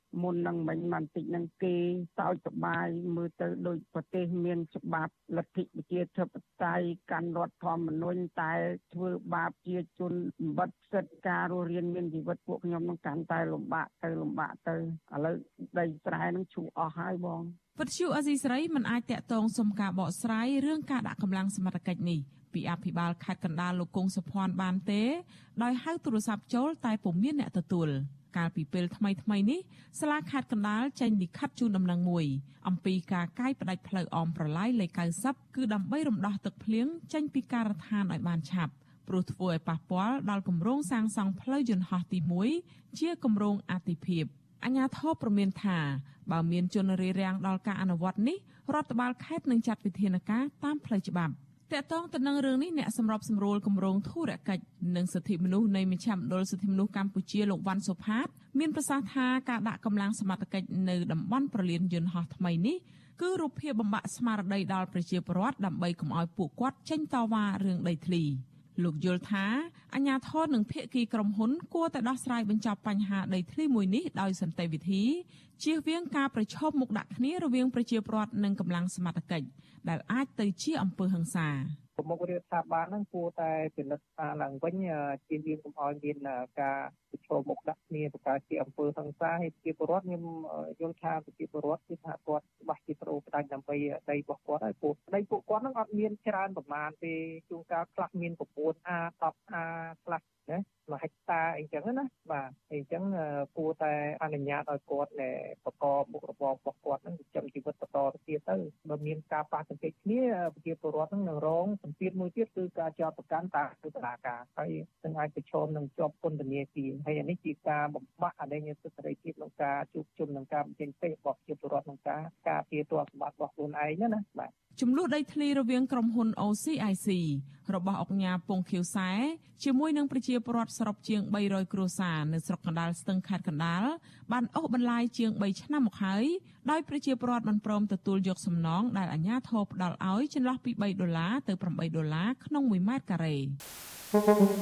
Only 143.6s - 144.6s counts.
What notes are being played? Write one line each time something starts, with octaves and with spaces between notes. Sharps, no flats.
G#3
G#3
G3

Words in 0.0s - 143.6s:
មុននឹងមិញបន្តិចនឹងគេសោចសបាយមើលទៅដូចប្រទេសមានច្បាប់លទ្ធិប្រជាធិបតេយ្យកាន់រដ្ឋធម្មនុញ្ញតែធ្វើបាបជាជនបិទសិទ្ធិការរស់រានមានជីវិតពួកខ្ញុំនឹងកាន់តែលំបាកទៅលំបាកទៅឥឡូវដីស្រែនឹងឈូអស់ហើយបងវិទ្យុអេស៊ីស្រីមិនអាចតាក់ទងសុំការបកស្រាយរឿងការដាក់កម្លាំងសមត្ថកិច្ចនេះពីអភិបាលខេត្តកណ្ដាលលោកគង់សុភ័ណ្ឌបានទេដោយហៅទូរស័ព្ទចូលតែពុំមានអ្នកទទួលកាលពីពេលថ្មីថ្មីនេះសាលាខេត្តកណ្ដាលចេញលិខិតជូនដំណឹងមួយអំពីការកាយផ្ដាច់ផ្លូវអមប្រឡាយលេខ 90គឺដើម្បីរំដោះទឹកភ្លៀងចេញពីការដ្ឋានឲ្យបានឆាប់ ព្រោះធ្វើឲ្យប៉ះពាល់ដល់គម្រោងសាងសង់ផ្លូវយន្តហោះទី 1ជាគម្រោងអាទិភាព អញ្ញាធិបប្រមានថាបើមានជនរារាំងដល់ការអនុវត្តនេះរដ្ឋបាលខេត្តនឹងចាត់វិធានការតាមផ្លូវច្បាប់តកតងទៅនឹងរឿងនេះអ្នកសម្របសម្រួលគម្រោងធុរកិច្ចនិងសិទ្ធិមនុស្សនៃមជ្ឈមណ្ឌលសិទ្ធិមនុស្សកម្ពុជាលោកវ៉ាន់សុផាតមានប្រសាសន៍ថាការដាក់កម្លាំងសមត្ថកិច្ចនៅតំបន់ប្រលានយន្តហោះថ្មីនេះគឺរូបភាពបំបាក់ស្មារតីដល់ប្រជាពលរដ្ឋដើម្បីកុំឲ្យពួកគាត់ចេញតវ៉ារឿងដីធ្លី។លោកយល់ថាអាញាធរនិងភាគីក្រុមហ៊ុនគួរតែដោះស្រាយបញ្ចប់បញ្ហាដីធ្លីមួយនេះដោយសន្តិវិធីជៀសវាងការប្រឈមមុខដាក់គ្នារវាងប្រជាពលរដ្ឋនិងកម្លាំងសមត្ថកិច្ចដែលអាចទៅជាអំពើហិង្សាប្រមុខរដ្ឋាភិបាលហ្នឹងគួរតែពិនិត្យសារឡើងវិញជាយើងកុំឲ្យមានការប្រឈមមុខដាក់គ្នាប្រកាសជាអំពើហិង្សាហើយជាពលរដ្ឋខ្ញុំយល់ថាប្រជាពលរដ្ឋគឺថាគាត់ច្បាស់ជាប្រូផ្ដាច់ដើម្បីដីរបស់គាត់ហើយពួកដីពួកគាត់ហ្នឹងអត់មានច្រើនប្រមាណទេ ជួនកាលខ្លះមាន 9 A 10 A ខ្លះណាមួយហិកតាអីចឹងណាបាទអញ្ចឹងគួរតែអនុញ្ញាតឲ្យគាត់ដែលបន្តមុខរបររបស់គាត់នឹងចិញ្ចឹមជីវិតបន្តទៅទៀតទៅបើមានការប៉ះទង្គិចគ្នាប្រជាពលរដ្ឋនឹងនឹងរងសម្ពាធមួយទៀតគឺការចោទប្រកាន់តាមតុលាការហើយនឹងអាចប្រឈមនឹងជាប់ពន្ធនាគារហើយអានេះជាការបំផាក់អរិញសិទ្ធិសេរីភាពក្នុងការជួបជុំនឹងការបញ្ចេញពេករបស់ប្រជាពលរដ្ឋក្នុងការការពារទ្រព្យសម្បត្តិរបស់ខ្លួនឯងណាបាទ ចំនួនដីធ្លីរវាងក្រុមហ៊ុន OCIC របស់អង្គការពងខៀវសែ ជាមួយនឹងប្រជាពលរដ្ឋសរុបជាង300គ្រួសារនៅស្រុកកណ្ដាលស្ទឹងខេត្តកណ្ដាល បានអូសបន្លាយជាង3ឆ្នាំមកហើយ ដោយប្រជាពលរដ្ឋមិនព្រមទទួលយកសំណងដែលអាជ្ញាធរផ្ដល់ឲ្យចន្លោះពី3ដុល្លារទៅ8ដុល្លារក្នុង1ម៉ែត្រការ៉េ